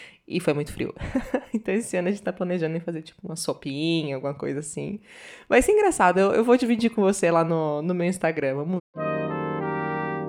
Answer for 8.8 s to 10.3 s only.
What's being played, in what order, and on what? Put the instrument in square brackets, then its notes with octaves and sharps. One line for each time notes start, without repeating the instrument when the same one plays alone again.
[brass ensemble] F#2 D#3 G3 A#3 C5 D#5
A4 C5
G4 A#4